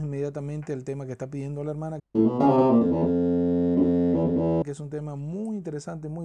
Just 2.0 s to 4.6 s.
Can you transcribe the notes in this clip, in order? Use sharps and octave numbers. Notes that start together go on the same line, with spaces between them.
A2
B2
C#3
C3
C3
A#2
F2
E2
F2
F#2
F2
E2
F2
E2